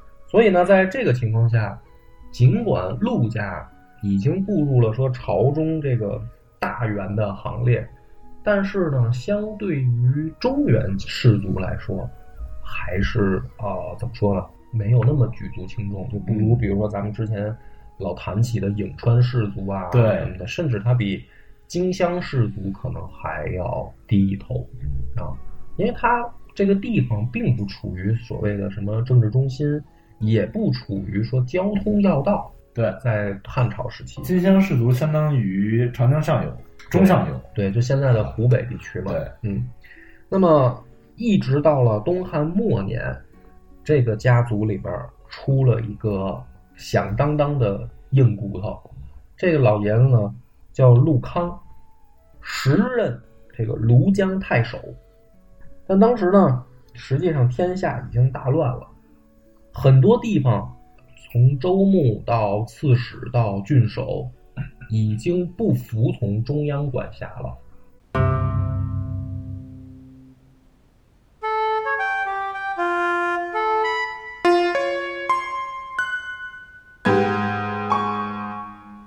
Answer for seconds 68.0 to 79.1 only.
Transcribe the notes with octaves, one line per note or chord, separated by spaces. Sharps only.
F#1 C#2 G2 C3
A4
C#5
G5
G4
G5
F4
A4
B5
F4
C#5
C6
F#6
G#2 G4 B4 G#6
G#5 C#6